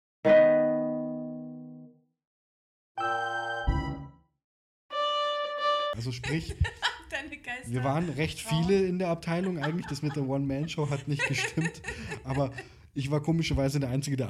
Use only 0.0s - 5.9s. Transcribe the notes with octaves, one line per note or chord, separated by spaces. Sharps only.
D#3 B3 B4 D#5
A#2 G5 E6 G6
D2 C#3 E3 D#4 B5
D5
D5